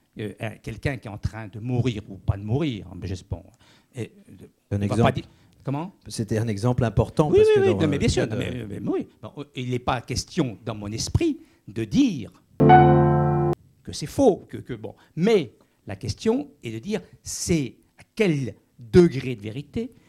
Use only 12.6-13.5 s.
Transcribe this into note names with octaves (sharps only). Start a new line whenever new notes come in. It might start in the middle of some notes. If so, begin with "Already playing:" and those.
Already playing: F2 D3 F3 A3 C4
F#5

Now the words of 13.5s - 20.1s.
que c'est faux, que, que, bon. Mais la question est de dire c'est à quel degré de vérité,